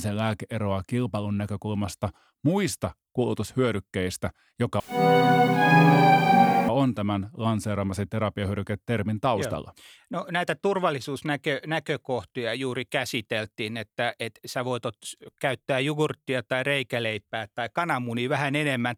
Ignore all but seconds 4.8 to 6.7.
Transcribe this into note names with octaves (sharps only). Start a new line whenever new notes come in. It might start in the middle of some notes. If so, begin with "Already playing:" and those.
C3 E3 G3 B3 F#5
C#3 E3 G3 B3 D4 G#5
G5
B2 F#3 A#3 C#4